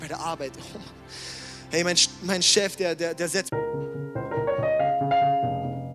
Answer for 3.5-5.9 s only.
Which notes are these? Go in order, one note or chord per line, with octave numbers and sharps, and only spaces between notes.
C#2 A#4
C#3
C#3
C#2 C5
A#4
C#2
C#5
C#2 D#5
C#3 F5
C#3
F5
C#3
F1
F1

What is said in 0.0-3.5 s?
bei der Arbeit. Oh hey, mein, mein Chef, der, der, der setzt